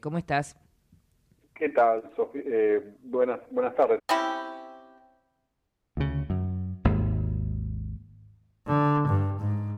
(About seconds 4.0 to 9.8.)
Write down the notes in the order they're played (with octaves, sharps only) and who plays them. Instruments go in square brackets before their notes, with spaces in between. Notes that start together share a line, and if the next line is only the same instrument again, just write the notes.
[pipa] C4 C#4 E4 G4
[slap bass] D2 C#3
F#2
G#1 D#2 G#2
[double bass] D3
G2
G#2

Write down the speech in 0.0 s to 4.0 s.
¿Cómo estás? ¿Qué tal, Sofía? Eh, buenas, buenas tardes.